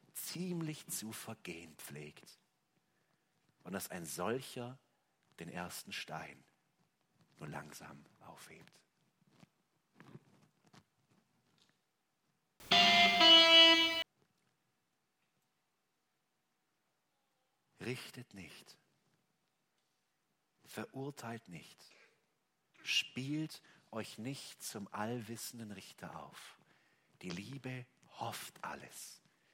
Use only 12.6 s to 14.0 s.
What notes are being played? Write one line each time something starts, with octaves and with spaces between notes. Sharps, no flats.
G3 F5
E4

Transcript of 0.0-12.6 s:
ziemlich zu vergehen pflegt. Und dass ein solcher den ersten Stein nur langsam aufhebt.